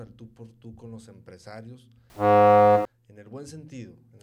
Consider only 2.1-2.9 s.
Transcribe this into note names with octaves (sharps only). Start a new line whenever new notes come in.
G#2